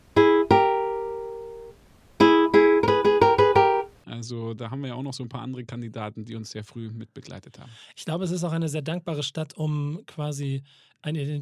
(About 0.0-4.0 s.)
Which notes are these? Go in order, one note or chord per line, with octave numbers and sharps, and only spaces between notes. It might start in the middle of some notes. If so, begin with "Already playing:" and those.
E4 G#4
G4 A#4
E4 G#4
E4 G#4
A#4
G#4 B4
G#4 B4
G4 A#4
G#4 B4
G4 A#4